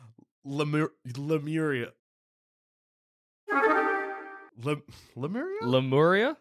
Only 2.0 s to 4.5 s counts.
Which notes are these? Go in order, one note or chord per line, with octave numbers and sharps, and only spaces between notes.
G#4
C#4
A4
D#4
G4